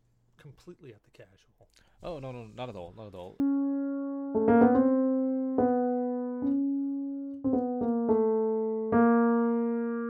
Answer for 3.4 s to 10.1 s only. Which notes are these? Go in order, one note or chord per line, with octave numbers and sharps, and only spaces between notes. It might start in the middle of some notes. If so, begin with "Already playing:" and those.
Already playing: C#4
A3
A#3
B3
C4
B3
C#4
C4
B3
A#3
A3
A#3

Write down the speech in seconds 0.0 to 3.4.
completely at the casual. Oh no no not at all not at all.